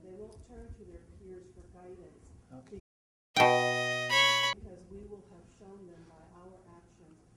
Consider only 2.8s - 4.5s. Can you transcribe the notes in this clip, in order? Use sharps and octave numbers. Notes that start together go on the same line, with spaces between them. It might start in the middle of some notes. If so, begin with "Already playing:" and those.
B2 D#5 G5
C#5 B5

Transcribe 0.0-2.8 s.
They won't turn to their peers for guidance Okay.